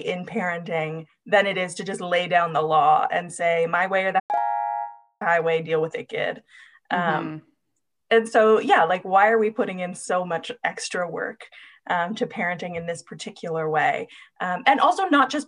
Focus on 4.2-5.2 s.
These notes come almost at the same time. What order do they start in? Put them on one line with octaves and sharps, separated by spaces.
G#5 F5 A#5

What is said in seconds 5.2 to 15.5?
highway, deal with it, kid. Um, mm-hmm and so yeah like why are we putting in so much extra work um, to parenting in this particular way? Um, and also not just